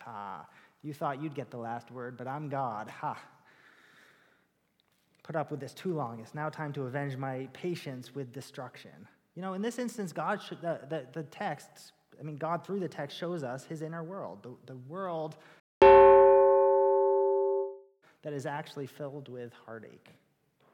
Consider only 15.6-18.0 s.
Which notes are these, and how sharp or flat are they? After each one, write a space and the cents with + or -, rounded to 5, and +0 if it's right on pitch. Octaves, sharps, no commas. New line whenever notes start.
G4 +0 C#5 -25 A5 +0